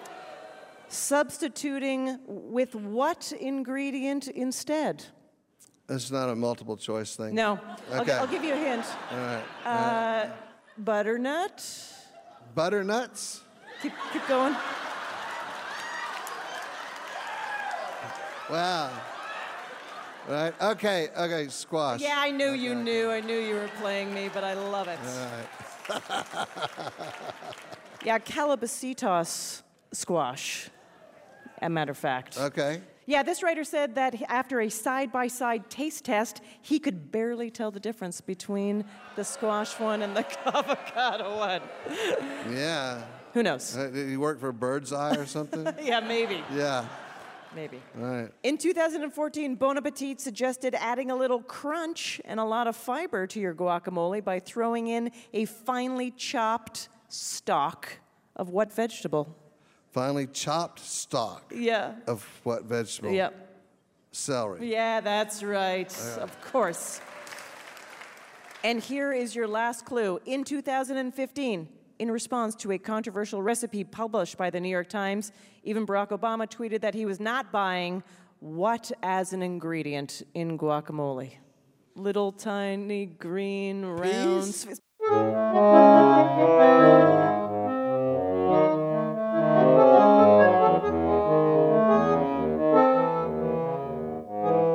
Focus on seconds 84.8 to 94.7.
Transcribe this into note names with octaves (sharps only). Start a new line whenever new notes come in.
A4
A2 G#4
A3
G#3 F#4
C#4 E4
C#3 E4
E4
C#3 D#4
E3 D#4
C4 E4
D#3 E4
G#2
G#3
G#2
C4
C3
F#2
F#3
D#3 D#4
D#3
A3
A3
D#3 E4
C3 F#4
C#4 A4
F#4
G#3 G#4
G#2 A4
F#3 C#5
E2 A4
E2 G#4
G#3
D#3
C#3
A3
E2 G#4
C#3
D#2
D#3
C4 A4
E3
D#2
E3
C#3
D#2
G#2
G#2
E3 G#4